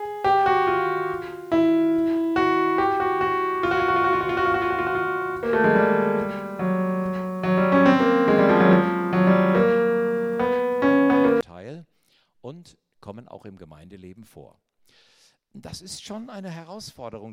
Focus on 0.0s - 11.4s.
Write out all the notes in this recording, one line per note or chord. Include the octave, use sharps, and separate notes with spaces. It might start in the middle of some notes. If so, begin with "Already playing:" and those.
Already playing: G#4
G4
F#4
F4
E4
F#4
G4
F#4
F#4
F4
F#4
F4
F#4
F4
F#4
F4
F#4
F4
F#4
F4
F#4
F4
F#4
F4
F#4
F4
A#3
A3
G#3
G3
F#3
F#3
G3
C#4
C4
A#3
G#3
G3
F3
F#3
F3
F#3
G3
A#3
B3
C#4
B3
A#3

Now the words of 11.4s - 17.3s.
teil und kommen auch im Gemeindeleben vor. Das ist schon eine Herausforderung,